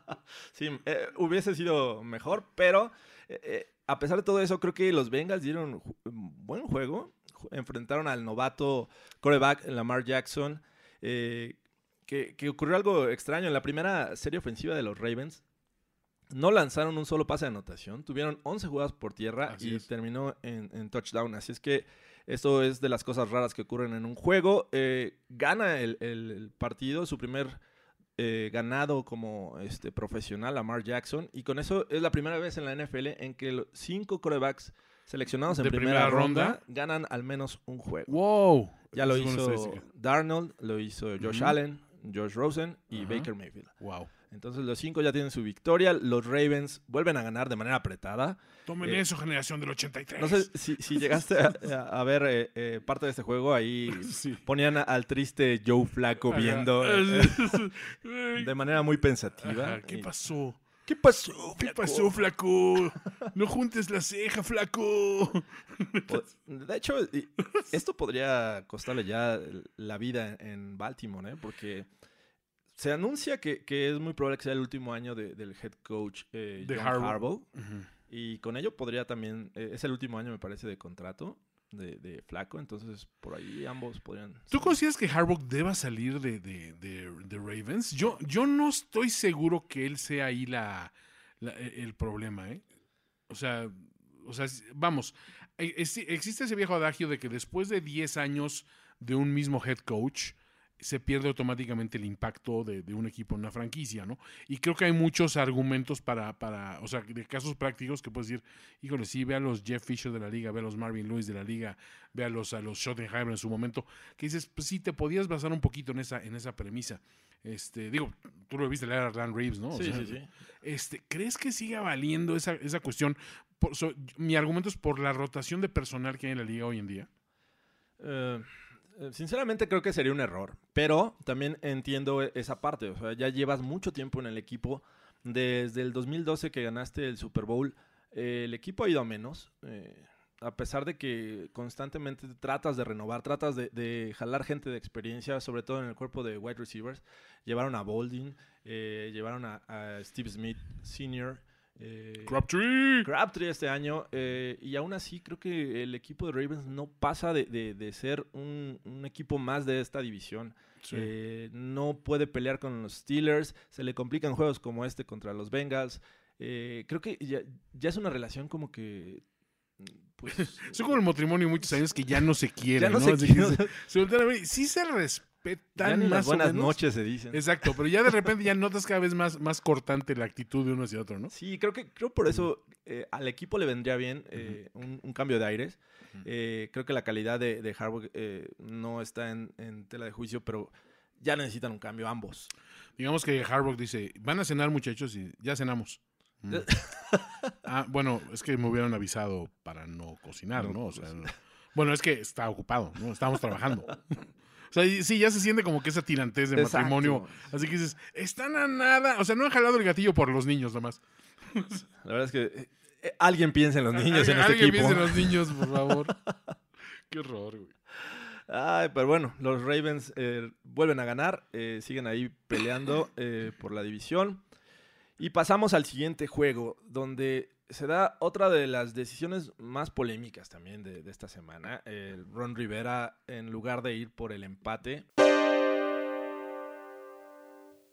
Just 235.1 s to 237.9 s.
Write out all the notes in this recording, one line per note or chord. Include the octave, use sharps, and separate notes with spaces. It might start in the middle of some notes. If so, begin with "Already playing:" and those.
D4 G4 C5 D5 D#5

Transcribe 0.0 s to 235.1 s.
sí, eh, hubiese sido mejor, pero eh, eh, a pesar de todo eso, creo que los Bengals dieron un buen juego. Enfrentaron al novato coreback Lamar Jackson. que, que ocurrió algo extraño. En la primera serie ofensiva de los Ravens, no lanzaron un solo pase de anotación. Tuvieron 11 jugadas por tierra y terminó en, touchdown. Así es que esto es de las cosas raras que ocurren en un juego. Eh, gana el, partido, su primer eh, ganado como este, profesional, Lamar Jackson. Y con eso es la primera vez en la NFL en que los cinco corebacks seleccionados en primera, ronda, ganan al menos un juego. ¡Wow! Ya lo hizo Darnold, lo hizo Josh Allen, Josh Rosen y Baker Mayfield. ¡Wow! Entonces los cinco ya tienen su victoria. Los Ravens vuelven a ganar de manera apretada. Tomen eh, eso, generación del 83. No sé si, llegaste a, ver eh, eh, parte de este juego. Ahí ponían al triste Joe Flaco viendo de manera muy pensativa. ¿Qué pasó? ¿Qué pasó, flaco? ¿Qué pasó, flaco? No juntes la ceja, flaco. De hecho, esto podría costarle ya la vida en Baltimore, ¿eh? Porque se anuncia que, es muy probable que sea el último año del head coach eh, de John Y con ello podría también, eh, es el último año me parece de contrato de, Flaco, entonces por ahí ambos podrían... ¿Tú consideras que Harbaugh deba salir de, Ravens? Yo, yo no estoy seguro que él sea ahí la, e, el problema, ¿eh? O sea, o sea, vamos, e, existe ese viejo adagio de que después de 10 años de un mismo head coach, se pierde automáticamente el impacto de, un equipo en una franquicia, ¿no? Y creo que hay muchos argumentos para, para, o sea, de casos prácticos que puedes decir, híjole, sí, ve a los Jeff Fisher de la liga, ve a los Marvin Lewis de la liga, ve a los, a los Schottenheimer en su momento, que dices, pues sí, te podías basar un poquito en esa, en esa premisa. Este, digo, tú lo viste leer a Dan Reeves, ¿no? sí, sí, sí. Este, ¿Crees que siga valiendo esa, esa cuestión? mi argumento es por la rotación de personal que hay en la liga hoy en día. Eh, sinceramente creo que sería un error, pero también entiendo e-, esa parte. O sea, ya llevas mucho tiempo en el equipo. Desde el 2012 que ganaste el Super Bowl, eh, el equipo ha ido a menos. Eh, a pesar de que constantemente tratas de renovar, tratas de, jalar gente de experiencia, sobre todo en el cuerpo de wide receivers. Llevaron a Bolding, llevaron a, a, Steve Smith Sr., eh, Crabtree. Crabtree este año. Eh, y aún así creo que el equipo de Ravens no pasa de, ser un, equipo más de esta división. Eh, no puede pelear con los Steelers. Se le complican juegos como este contra los Bengals. Creo que ya, es una relación como que pues, Son como el matrimonio muchos años que ya no se quieren, ¿no? Se, se, sí se respetan respetan más buenas noches se dicen. Exacto, pero ya de repente ya notas cada vez más, más cortante la actitud de uno hacia otro, ¿no? Sí, creo que creo por eso eh, al equipo le vendría bien eh, un, cambio de aires. Eh, creo que la calidad de, de Harbaugh no está en, tela de juicio, pero ya necesitan un cambio ambos. Digamos que Harbaugh dice, van a cenar muchachos y ya cenamos. Mm. ah, bueno, es que me hubieran avisado para no cocinar, ¿no? O sea, pues. bueno, es que está ocupado, ¿no? Estamos trabajando. O sea, sí, ya se siente como que esa tirantez de matrimonio. Así que dices, están a nada. O sea, no han jalado el gatillo por los niños nomás. La verdad es que eh, eh, alguien piensa en los niños en este equipo. Alguien piensa en los niños, por favor. Qué horror, güey. Ay, pero bueno, los Ravens eh, vuelven a ganar, siguen ahí peleando por la división. Y pasamos al siguiente juego, donde se da otra de las decisiones más polémicas también de, esta semana. El Ron Rivera, en lugar de ir por el empate.